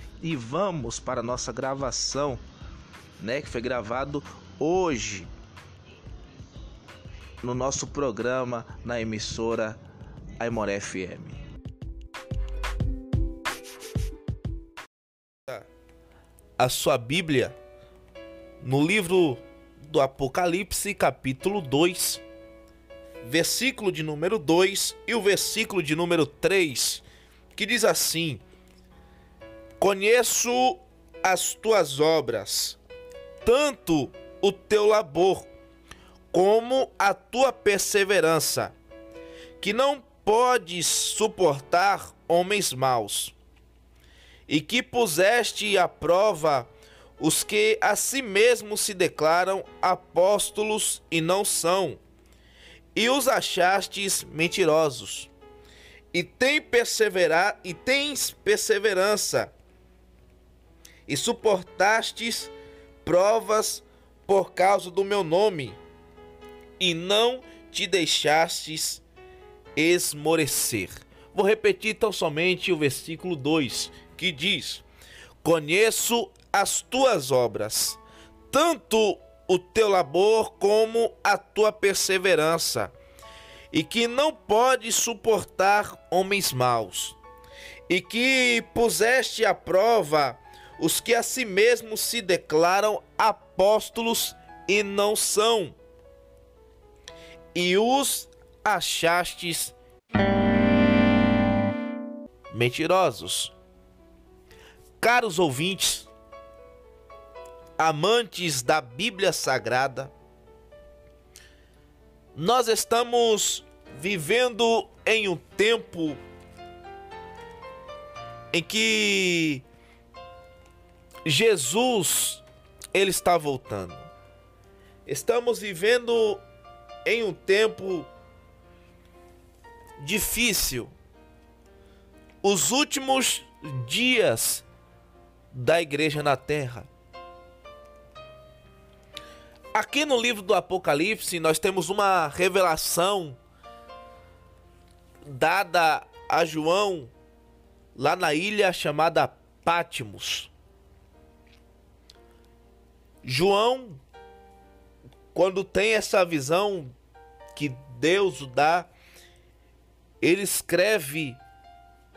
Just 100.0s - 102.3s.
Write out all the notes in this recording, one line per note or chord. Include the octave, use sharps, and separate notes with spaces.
E1 G#2 G3 A#3 C4 D4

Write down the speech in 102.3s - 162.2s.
mentirosos. Caros ouvintes, amantes da Bíblia Sagrada, nós estamos vivendo em um tempo em que Jesus ele está voltando. Estamos vivendo em um tempo difícil. Os últimos dias da igreja na terra. Aqui no livro do Apocalipse, nós temos uma revelação dada a João lá na ilha chamada Pátimos. João, quando tem essa visão que Deus o dá, ele escreve